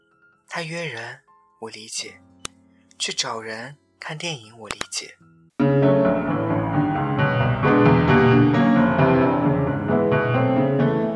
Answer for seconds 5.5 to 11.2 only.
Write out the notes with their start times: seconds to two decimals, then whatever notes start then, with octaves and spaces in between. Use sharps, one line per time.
5.60 C#3
5.82 F#3 A3 C#4
6.05 A#1
6.27 A2 E3
6.50 A1
6.73 G2 D#3
6.95 C#2
7.17 B2 F#3
7.40 C2
7.63 B2 G#3 B3 D4
7.86 E2
8.08 B2 G3 A#3
8.31 D3
8.53 F#3 A#3 C#4
8.76 F1
8.98 F2 C3 E3
9.21 E1
9.44 E2 C#3
9.66 G#2
9.88 E3 G#3 B3 E4
10.11 B2
10.34 F#3 A3 C4
10.56 C#3
10.79 E3 A3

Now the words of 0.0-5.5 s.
他约人，我理解；去找人看电影，我理解；